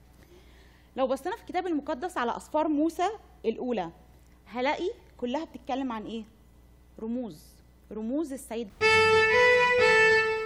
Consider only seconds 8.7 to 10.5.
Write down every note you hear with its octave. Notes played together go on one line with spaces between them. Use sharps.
A4
B4
A4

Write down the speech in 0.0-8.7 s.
لو بصينا في الكتاب المقدس على اسفار موسى الأولى هلاقي كلها بتتكلم عن إيه؟ رموز رموز السيد